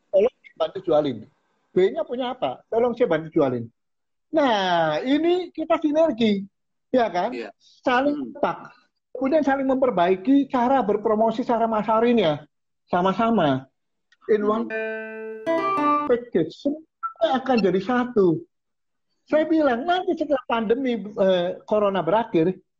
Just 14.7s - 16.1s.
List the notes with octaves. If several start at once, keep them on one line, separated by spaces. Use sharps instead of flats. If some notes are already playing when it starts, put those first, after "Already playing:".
Already playing: A3
E4
G4
D4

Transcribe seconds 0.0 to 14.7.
Tolong bantu jualin. B-nya punya apa? Tolong saya bantu jualin. Nah, ini kita sinergi ya kan? Iya. Saling hmm. tak. Kemudian saling memperbaiki cara berpromosi, cara masarinnya sama-sama. In one hmm.